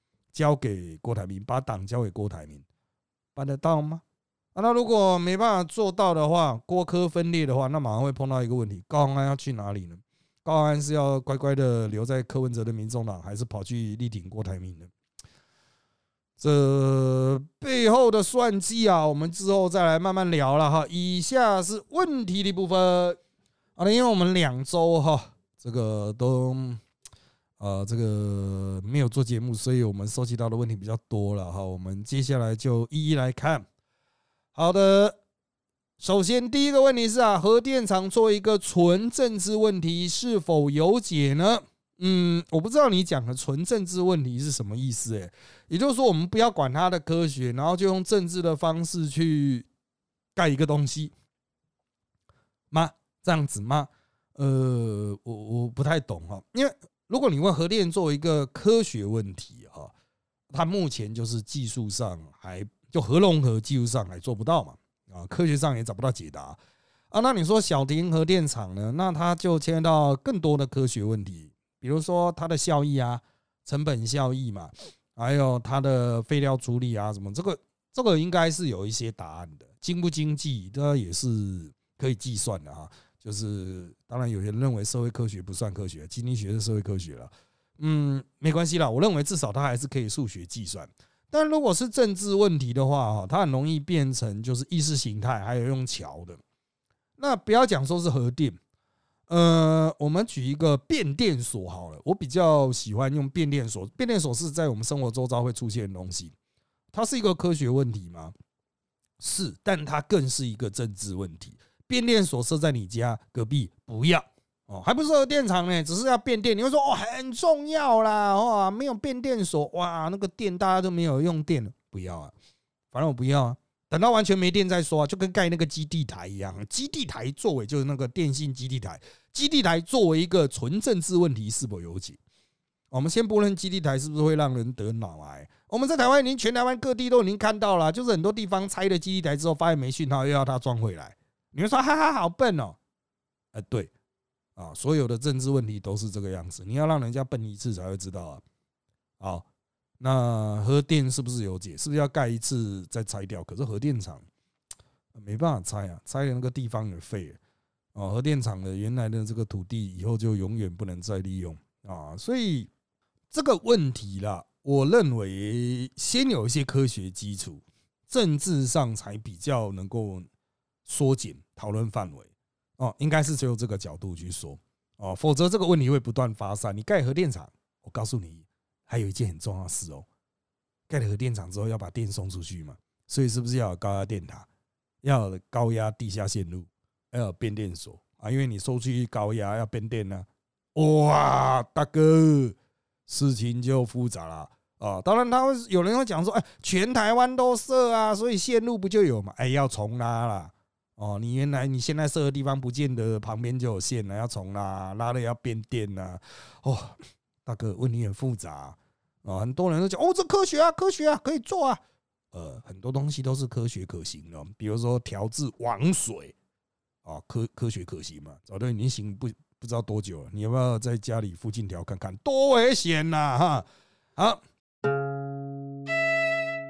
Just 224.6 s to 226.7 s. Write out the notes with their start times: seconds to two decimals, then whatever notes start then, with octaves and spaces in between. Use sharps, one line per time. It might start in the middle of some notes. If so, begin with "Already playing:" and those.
224.84 C#3
225.87 E5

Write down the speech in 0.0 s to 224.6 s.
交给郭台铭，把党交给郭台铭，办得到吗？啊，那如果没办法做到的话，郭科分裂的话，那马上会碰到一个问题：高安要去哪里呢？高安是要乖乖的留在柯文哲的民众党，还是跑去力挺郭台铭呢？这背后的算计啊，我们之后再来慢慢聊了哈。以下是问题的部分。好了，因为我们两周哈，这个都呃这个没有做节目，所以我们收集到的问题比较多了哈。我们接下来就一一来看。好的，首先第一个问题是啊，核电厂作为一个纯政治问题，是否有解呢？嗯，我不知道你讲的纯政治问题是什么意思？诶，也就是说，我们不要管它的科学，然后就用政治的方式去盖一个东西吗？这样子吗？呃，我我不太懂哈，因为如果你问核电作为一个科学问题哈，它目前就是技术上还。就核融合技术上还做不到嘛？啊，科学上也找不到解答啊。那你说小型核电厂呢？那它就牵涉到更多的科学问题，比如说它的效益啊、成本效益嘛，还有它的废料处理啊什么，这个这个应该是有一些答案的。经不经济，这也是可以计算的哈。就是当然，有些人认为社会科学不算科学，经济学是社会科学了。嗯，没关系啦，我认为至少它还是可以数学计算。但如果是政治问题的话，哈，它很容易变成就是意识形态，还有用桥的。那不要讲说是核电，呃，我们举一个变电所好了。我比较喜欢用变电所，变电所是在我们生活周遭会出现的东西。它是一个科学问题吗？是，但它更是一个政治问题。变电所设在你家隔壁，不要。哦，还不是核电厂呢，只是要变电。你会说哦，很重要啦，哇，没有变电所，哇，那个电大家都没有用电了，不要啊，反正我不要啊，等到完全没电再说啊，就跟盖那个基地台一样，基地台作为就是那个电信基地台，基地台作为一个纯政治问题是否有解？我们先不论基地台是不是会让人得脑癌，我们在台湾已经全台湾各地都已经看到了，就是很多地方拆了基地台之后，发现没讯号，又要它装回来。你们说哈哈，好笨哦，哎，对。啊，所有的政治问题都是这个样子。你要让人家笨一次才会知道啊。好，那核电是不是有解？是不是要盖一次再拆掉？可是核电厂没办法拆啊，拆的那个地方也废了。哦，核电厂的原来的这个土地以后就永远不能再利用啊。所以这个问题啦，我认为先有一些科学基础，政治上才比较能够缩减讨论范围。哦，应该是只有这个角度去说哦，否则这个问题会不断发散。你盖核电厂，我告诉你，还有一件很重要的事哦，盖了核电厂之后要把电送出去嘛，所以是不是要有高压电塔，要有高压地下线路，要有变电所啊？因为你收出去高压要变电呢。哇，大哥，事情就复杂了啊！当然，他会有人会讲说，哎，全台湾都设啊，所以线路不就有嘛？哎，要重拉了。哦，你原来你现在设的地方不见得旁边就有线了，要重拉，拉了要变电呐。哦，大哥，问题很复杂啊。很多人都讲，哦，这科学啊，科学啊，可以做啊。呃，很多东西都是科学可行的，比如说调制王水啊，科科学可行嘛？早都已经行不不知道多久了。你要不要在家里附近调看看？多危险呐！哈，好，